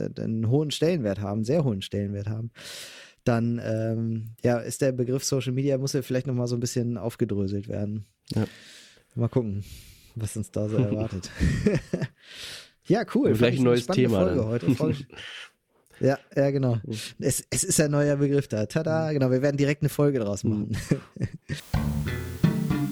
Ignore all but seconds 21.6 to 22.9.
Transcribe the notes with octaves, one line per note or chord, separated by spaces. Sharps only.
G#1 D2
F2 B2
D#3 F#3 G3 A3
C#3 G3 B3 D4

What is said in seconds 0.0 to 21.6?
einen hohen Stellenwert haben, sehr hohen Stellenwert haben, dann ähm, ja, ist der Begriff Social Media, muss ja vielleicht nochmal so ein bisschen aufgedröselt werden. Ja. Mal gucken, was uns da so erwartet. ja, cool. Vielleicht ein neues Thema. Folge heute. Voll, ja, ja, genau. Es, es ist ein neuer Begriff da. Tada, genau. Wir werden direkt eine Folge draus machen.